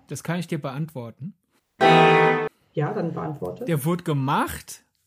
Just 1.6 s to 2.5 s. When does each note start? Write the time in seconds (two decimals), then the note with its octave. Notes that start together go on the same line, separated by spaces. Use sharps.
1.81 D#3 E3 A3 B3 G4 A4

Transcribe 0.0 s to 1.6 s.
Das kann ich dir beantworten.